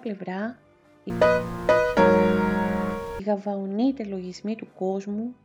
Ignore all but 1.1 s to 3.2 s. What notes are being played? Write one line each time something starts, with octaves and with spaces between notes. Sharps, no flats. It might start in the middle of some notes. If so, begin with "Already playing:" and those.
Already playing: A#2 F3
B4 D#5
B4 D#5
G#2 F#3 A#4 C#5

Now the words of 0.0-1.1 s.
πλευρά οι